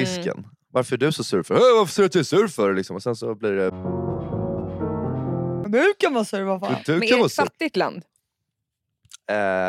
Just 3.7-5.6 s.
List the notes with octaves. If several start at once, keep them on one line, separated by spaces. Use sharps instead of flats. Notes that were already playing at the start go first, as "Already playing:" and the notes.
Already playing: F#2
C#3 F#3 A#3 F4
A1
A2 F#3 A#3 C#4
F#2
D#3 A3 D#4 A#4
C3
F3 C4